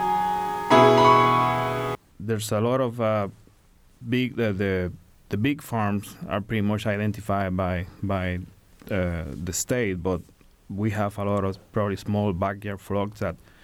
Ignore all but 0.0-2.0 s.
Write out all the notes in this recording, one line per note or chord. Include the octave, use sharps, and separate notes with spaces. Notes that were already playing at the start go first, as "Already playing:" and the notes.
Already playing: F#3 G#4 G#5
B2 B3 E4 G#4 B5
B5
C#6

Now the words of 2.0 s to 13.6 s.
there's a lot of big the the big farms are pretty much identified by by uh, the state, but we have a lot of probably small backyard flocks that